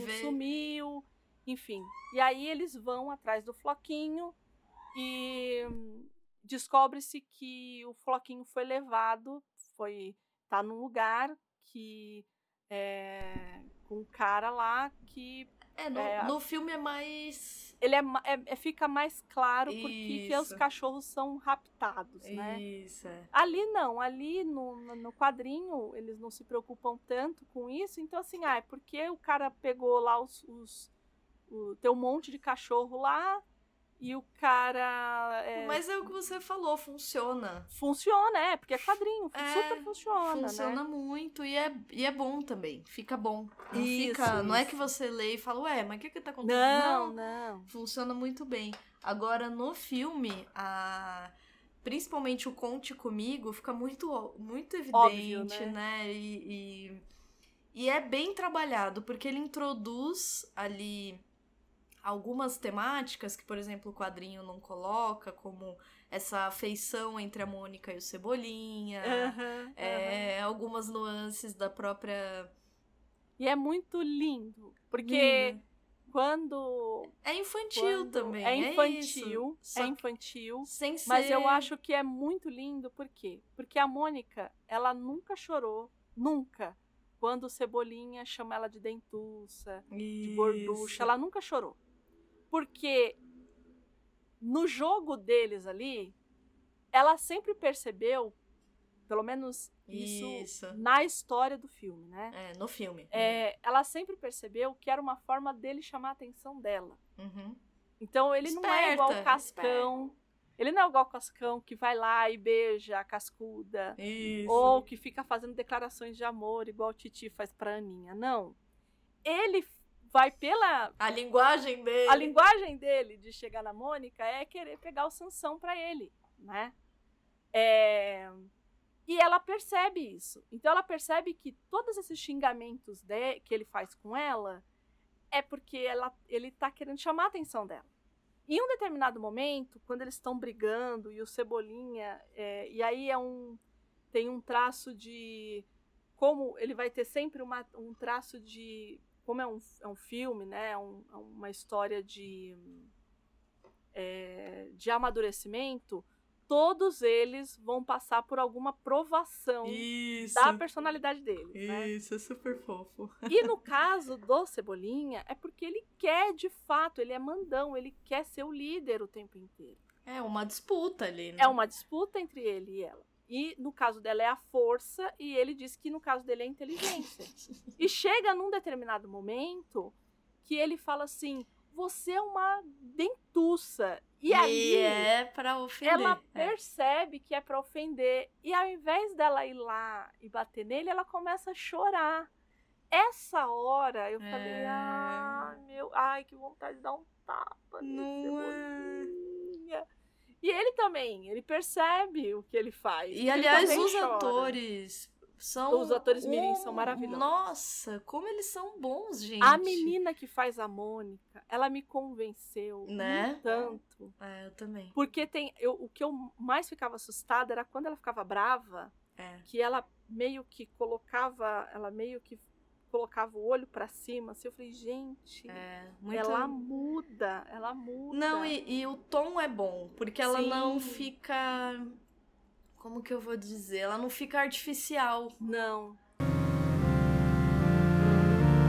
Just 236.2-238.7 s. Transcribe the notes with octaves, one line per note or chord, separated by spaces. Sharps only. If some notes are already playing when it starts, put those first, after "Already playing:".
Already playing: F2 C3 D#3 C#4
D2 C3 F3 G3
F2 D3 F3
G#3
G3
G#3
A3
D2 D3 F3 A#3